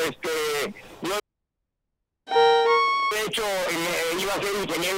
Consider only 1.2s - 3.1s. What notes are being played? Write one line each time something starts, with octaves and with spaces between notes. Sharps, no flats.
A#4 G5
C#6